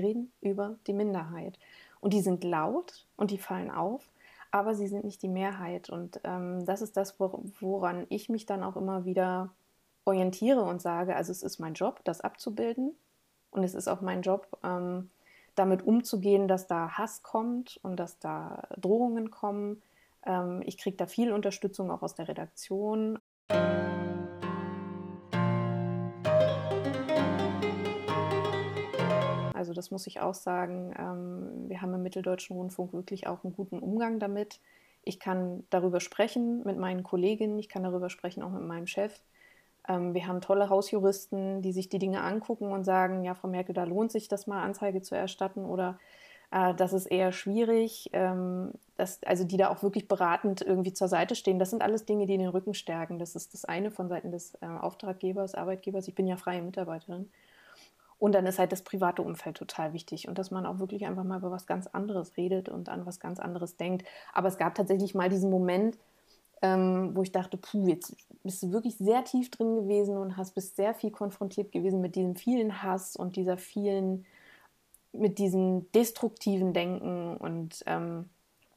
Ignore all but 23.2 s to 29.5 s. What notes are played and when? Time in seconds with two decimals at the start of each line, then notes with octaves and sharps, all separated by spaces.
23.50 G2 F3 D#5
24.42 G2 F3
25.33 A#2 F3
26.25 G#2 D#3 D#5
26.40 C5
26.48 C#5
26.71 G4
26.84 C#4
26.94 C4
27.09 D#4
27.16 G2 F3 C#4
27.39 G4
27.62 G#4
27.85 G#4
28.08 G#2 D#3 G#4
28.31 G4
28.45 G#4
28.53 G4
28.77 G#4
28.93 C5
28.99 F2 C3 F3 A#4
29.10 D#5
29.21 C#5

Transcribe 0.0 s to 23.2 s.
reden über die Minderheit. Und die sind laut und die fallen auf, aber sie sind nicht die Mehrheit. Und ähm, das ist das, woran ich mich dann auch immer wieder orientiere und sage, also es ist mein Job, das abzubilden. Und es ist auch mein Job, ähm, damit umzugehen, dass da Hass kommt und dass da Drohungen kommen. Ähm, ich kriege da viel Unterstützung auch aus der Redaktion.